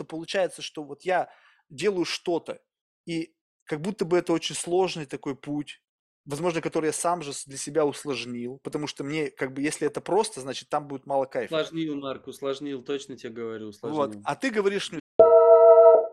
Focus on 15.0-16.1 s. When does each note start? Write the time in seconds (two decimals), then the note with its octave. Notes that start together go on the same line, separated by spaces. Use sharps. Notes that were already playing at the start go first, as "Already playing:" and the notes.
15.19 A#4 E5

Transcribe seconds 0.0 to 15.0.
получается, что вот я делаю что-то, и как будто бы это очень сложный такой путь, возможно, который я сам же для себя усложнил, потому что мне, как бы, если это просто, значит, там будет мало кайфа. Усложнил, Марк, усложнил, точно тебе говорю, Вот. усложнил. А ты говоришь мне,